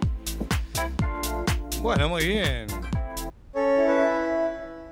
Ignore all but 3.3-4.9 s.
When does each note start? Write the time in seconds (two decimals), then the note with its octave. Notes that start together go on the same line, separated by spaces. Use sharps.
3.55 C#4 A4 C#5
3.77 E4
3.88 B4 E5
3.98 E4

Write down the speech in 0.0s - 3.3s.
Bueno, muy bien.